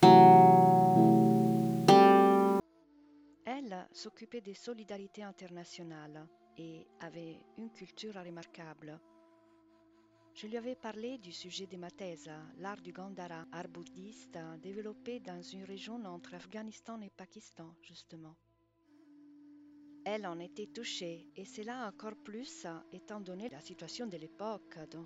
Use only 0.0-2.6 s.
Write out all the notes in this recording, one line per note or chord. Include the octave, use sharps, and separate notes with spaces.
C3 E3 F#3 A3 E4 G4
C3 E3 A3 E4 G4
G3 A3 C4 F#4 A4